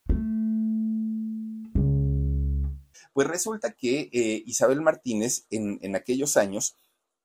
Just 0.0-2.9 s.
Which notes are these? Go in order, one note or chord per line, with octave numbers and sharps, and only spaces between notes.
A3
C#2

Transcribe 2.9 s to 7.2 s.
pues resulta que eh, Isabel Martínez en, en, aquellos años